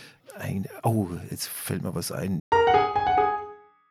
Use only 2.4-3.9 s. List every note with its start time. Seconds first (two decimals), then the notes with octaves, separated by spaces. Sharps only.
2.52 A#4 A#5
2.67 F#5
2.74 G#4 G#5
2.96 G#5
3.07 F#5
3.17 G#4 G#5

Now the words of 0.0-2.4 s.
ein, oh, jetzt fällt mir was ein.